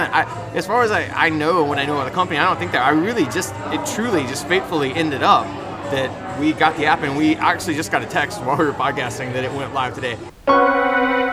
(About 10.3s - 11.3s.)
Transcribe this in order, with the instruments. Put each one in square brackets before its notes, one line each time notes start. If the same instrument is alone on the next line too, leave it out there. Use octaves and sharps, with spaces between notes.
[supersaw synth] C4 B4 F#5 [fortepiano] C#4 C#6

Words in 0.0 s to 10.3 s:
I as far as I, I know when I know about the company, I don't think that I really just it truly just fatefully ended up that we got the app and we actually just got a text while we were podcasting that it went live today.